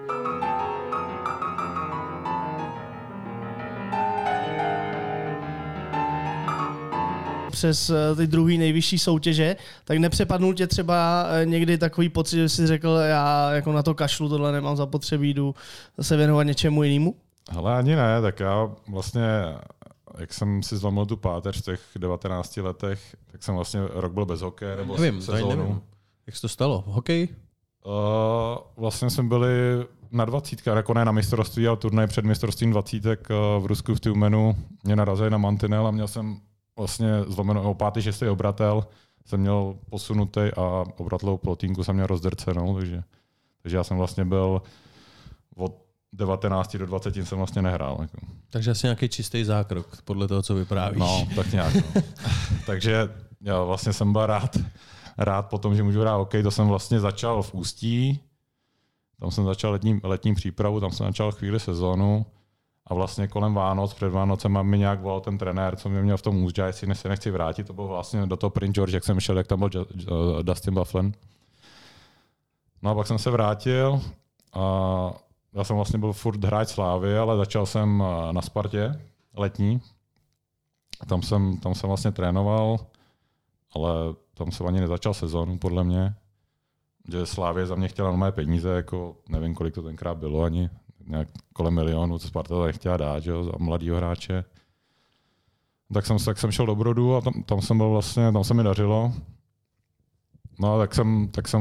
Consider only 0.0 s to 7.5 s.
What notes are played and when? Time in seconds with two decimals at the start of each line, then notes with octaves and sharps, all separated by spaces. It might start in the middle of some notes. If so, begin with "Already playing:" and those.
Already playing: C#3
0.09 B3 D6 E6
0.25 F2 C#6 D#6
0.42 F#3 G5 A5
0.58 C#3 G#5 A#5
0.76 B3
0.92 F2 C#6 D#6
1.09 F#3
1.25 C3 D6 E6
1.42 F2 C#6 D#6
1.58 F2 D6 E6
1.76 D#3 C#6 D#6
1.92 C3 B5 C#6
2.09 F2
2.25 F2 A5 B5
2.42 D#3
2.58 A#2 G#5 A#5
2.76 B1
2.93 B1
3.10 G3
3.25 A#2
3.42 B1
3.59 B1
3.76 G3
3.92 G#2 G5 A5
4.09 G#3
4.18 G5
4.25 A#1 F#5 G#5
4.42 D#3
4.59 G#2 F5 G5
4.75 G#3
4.93 A#1
5.08 D#3
5.26 D3
5.42 D#2
5.59 D#2
5.76 F#3
5.93 D3 G5 A5
6.09 D#2
6.25 D#2 G#5 A#5
6.43 F#3 D6
6.59 D3 C#6 D#6
6.75 A#3
6.92 F2 A5 B5
7.09 F#3
7.25 D3 G#5 A#5